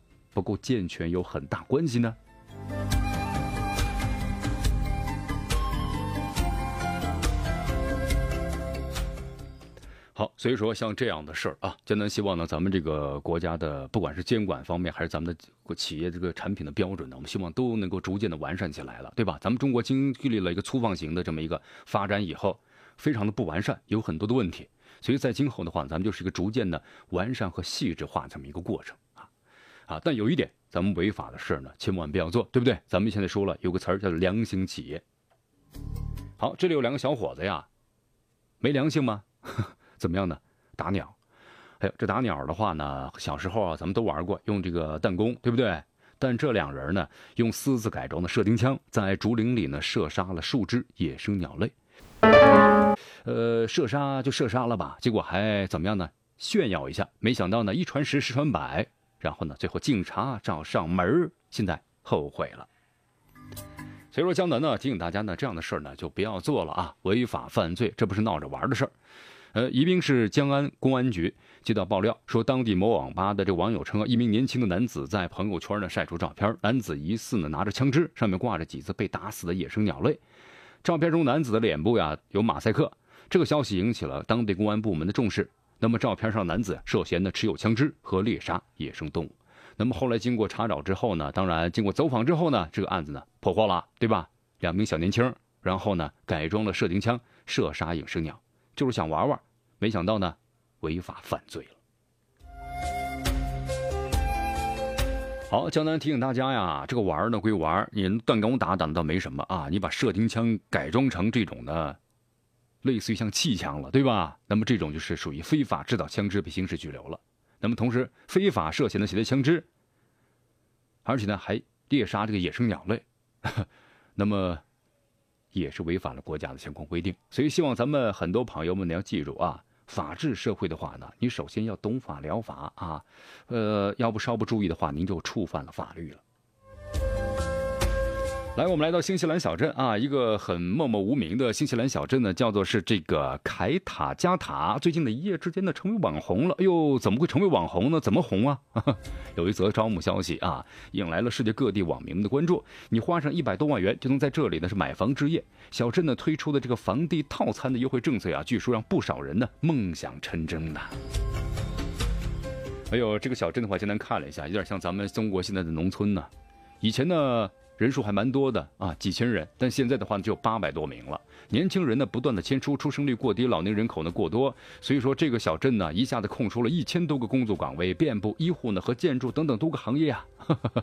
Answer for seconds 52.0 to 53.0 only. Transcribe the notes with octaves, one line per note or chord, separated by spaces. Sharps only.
A3
D5
C#4
G#3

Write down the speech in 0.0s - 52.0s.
不够健全有很大关系呢？好，所以说像这样的事儿啊，江南希望呢，咱们这个国家的不管是监管方面，还是咱们的企业这个产品的标准呢，我们希望都能够逐渐的完善起来了，对吧？咱们中国经历了一个粗放型的这么一个发展以后，非常的不完善，有很多的问题，所以在今后的话，咱们就是一个逐渐的完善和细致化这么一个过程啊！但有一点，咱们违法的事呢，千万不要做，对不对？咱们现在说了有个词儿叫做良心企业。好，这里有两个小伙子呀，没良心吗？怎么样呢？打鸟，哎呦，这打鸟的话呢，小时候啊，咱们都玩过，用这个弹弓，对不对？但这两人呢，用私自改装的射钉枪，在竹林里呢射杀了数只野生鸟类，